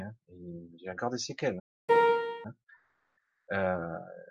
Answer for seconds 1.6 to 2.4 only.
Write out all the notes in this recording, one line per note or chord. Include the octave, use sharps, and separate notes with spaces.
A#4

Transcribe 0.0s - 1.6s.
Hein. J'ai encore des séquelles.